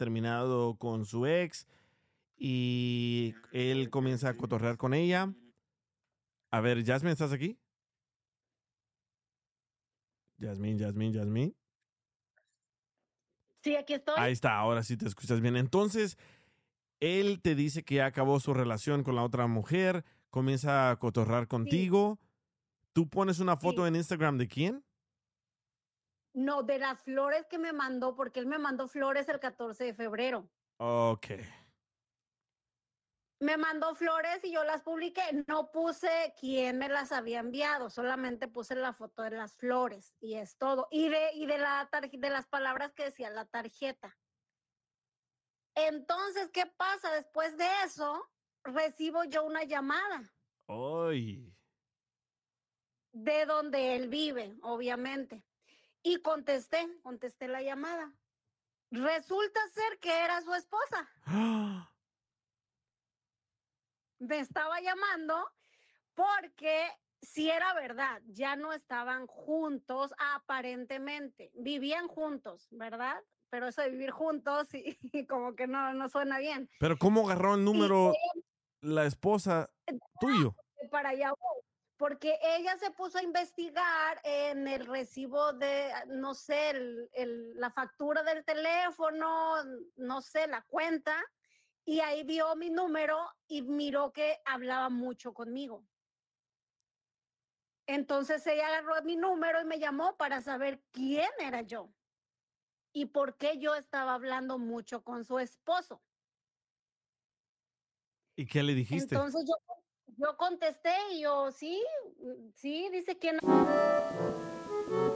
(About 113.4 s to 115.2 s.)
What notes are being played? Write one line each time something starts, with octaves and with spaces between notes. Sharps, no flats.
F3 G#3 C4 C#4 D#4 F#4
D5 E5
A#2 D3 E3 F3
E4
G#4
C3 F#3 F#4 A4